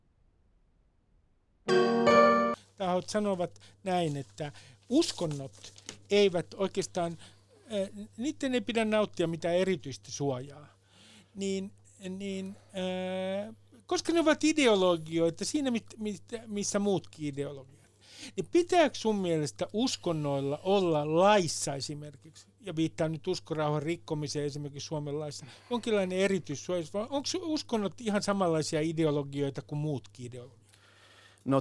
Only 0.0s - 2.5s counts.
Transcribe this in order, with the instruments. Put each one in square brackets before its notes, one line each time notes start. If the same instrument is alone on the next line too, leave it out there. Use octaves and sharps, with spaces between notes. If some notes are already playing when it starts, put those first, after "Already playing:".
[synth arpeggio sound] D#3 F#4 G6 [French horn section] G3 A#3
[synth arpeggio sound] A#4 F#6 C#7 [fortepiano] D5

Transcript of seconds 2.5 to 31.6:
tahot sanovat näin, että uskonnot eivät oikeastaan niiden ei pidä nauttia mitään erityistä suojaa. Niin, niin äh, koska ne ovat ideologioita siinä, missä muutkin ideologiat. Niin pitääkö sun mielestä uskonnoilla olla laissa esimerkiksi, ja viittaa nyt uskorauhan rikkomiseen esimerkiksi Suomen laissa, jonkinlainen erityissuojelus, vai onko uskonnot ihan samanlaisia ideologioita kuin muutkin ideologiat? No